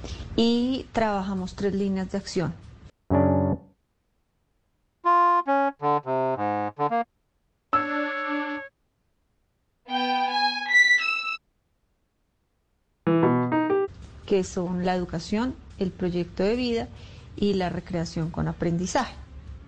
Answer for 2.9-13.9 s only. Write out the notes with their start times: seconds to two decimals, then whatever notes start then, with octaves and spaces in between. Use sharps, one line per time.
3.10 F#2 C#3 C#4 D4
5.05 F4
5.47 C#4
5.82 D3
6.05 C3
6.36 G#2
6.79 D3
6.90 A#3
7.73 D4 C#5 E6
9.87 B3 G5
10.28 G#5
10.70 B6
11.02 E6
13.07 E3
13.23 B2
13.52 D#4
13.70 G4